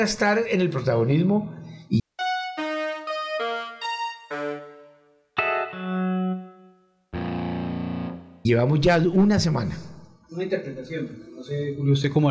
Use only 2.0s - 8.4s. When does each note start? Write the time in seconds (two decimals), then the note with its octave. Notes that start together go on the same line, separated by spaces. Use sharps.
2.19 F#5
2.58 D#4
3.08 D#5
3.40 A#3
3.82 A#5
4.30 D3
5.38 F#4 G#4 A4 D#5 E5
5.73 F#3
7.14 F2 A#2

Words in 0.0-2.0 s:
estar en el protagonismo y